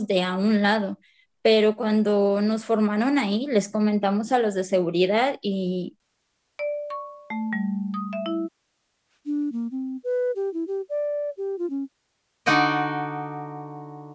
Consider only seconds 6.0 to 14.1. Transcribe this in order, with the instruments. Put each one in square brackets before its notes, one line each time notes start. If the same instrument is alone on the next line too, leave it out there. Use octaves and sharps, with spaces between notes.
[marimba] D5
C#6
A3
G3
D#6
E5
E4
[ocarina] D4
A#3
C4
B4
G4
E4
G4
D5
G4
F4
C#4
[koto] D3 D#4 F#4 D5 D#5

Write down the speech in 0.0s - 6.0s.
de a un lado, pero cuando nos formaron ahí, les comentamos a los de seguridad y